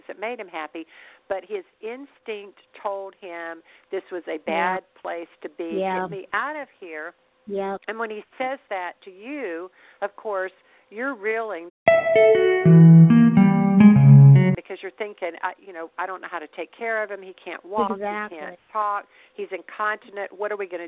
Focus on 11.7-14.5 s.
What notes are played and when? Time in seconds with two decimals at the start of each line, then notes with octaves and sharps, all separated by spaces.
11.88 E5
12.16 A4
12.35 F#4
12.65 E3
13.10 A#3
13.37 G3
13.80 G#3
13.96 C#3
14.36 F#3